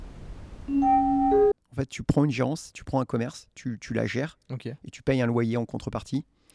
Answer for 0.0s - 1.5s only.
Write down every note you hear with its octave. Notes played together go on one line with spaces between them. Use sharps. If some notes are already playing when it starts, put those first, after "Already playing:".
C#4
G5
G#4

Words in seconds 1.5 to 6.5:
En fait, tu prends une gérance, tu prends un commerce, tu, tu la gères et tu payes un loyer en contrepartie.